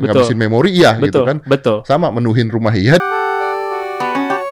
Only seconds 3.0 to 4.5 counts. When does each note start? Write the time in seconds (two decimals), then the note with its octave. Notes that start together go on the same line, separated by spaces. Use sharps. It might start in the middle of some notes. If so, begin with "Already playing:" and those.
Already playing: G4 F#5
3.11 A4
3.40 D5
3.70 F#4
4.00 B3 A5
4.15 C#4
4.30 G4 C#5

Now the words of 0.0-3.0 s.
ngabisin memori iya gitu Betul, kan. betul. Sama menuhin rumah iya